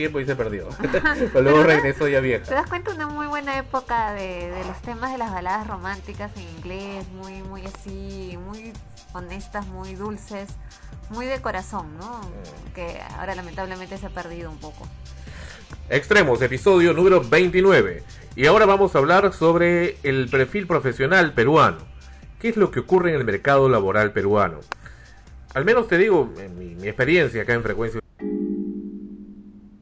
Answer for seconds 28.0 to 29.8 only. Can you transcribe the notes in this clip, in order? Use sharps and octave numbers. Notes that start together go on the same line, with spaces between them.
G3 G#3 B3 D4 F4 G#4